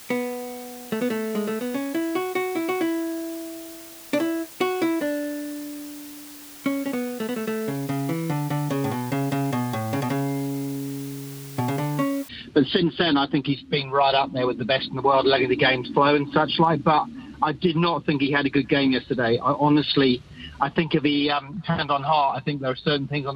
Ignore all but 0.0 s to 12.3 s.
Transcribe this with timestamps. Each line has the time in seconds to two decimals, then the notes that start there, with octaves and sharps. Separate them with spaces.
0.10 B3
0.92 A3
1.01 B3
1.10 A3
1.35 G#3
1.47 A3
1.61 B3
1.74 C#4
1.95 E4
2.15 F#4
2.35 F#4
2.55 E4
2.69 F#4
2.81 E4
4.13 D4
4.20 E4
4.61 F#4
4.82 E4
5.01 D4
6.66 C#4
6.86 C#4
6.93 B3
7.20 A3
7.29 B3
7.36 A3
7.47 A3
7.68 C#3
7.89 C#3
8.09 E3
8.30 D3
8.50 D3
8.70 C#3
8.84 A2
8.91 B2
9.12 C#3
9.32 C#3
9.53 B2
9.73 A2
9.93 C#3
10.02 B2
10.10 C#3
11.58 B2
11.68 C#3
11.78 D3
11.99 C#4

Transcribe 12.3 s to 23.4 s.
But since then, I think he's been right up there with the best in the world, letting the games flow and such like. But I did not think he had a good game yesterday. I honestly, I think if he um, hand on heart, I think there are certain things on